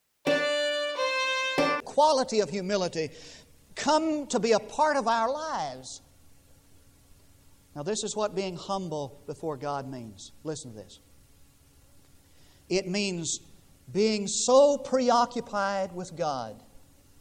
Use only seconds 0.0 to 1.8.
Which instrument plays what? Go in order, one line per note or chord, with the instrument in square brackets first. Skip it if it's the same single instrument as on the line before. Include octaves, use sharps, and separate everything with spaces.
[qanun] D4 [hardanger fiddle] D5
[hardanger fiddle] C5
[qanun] D4